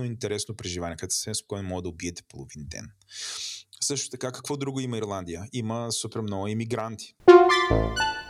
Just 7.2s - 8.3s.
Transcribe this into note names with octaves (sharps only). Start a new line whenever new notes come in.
F4 F#4
C6 D6 A6 B6
A1
A5 F#6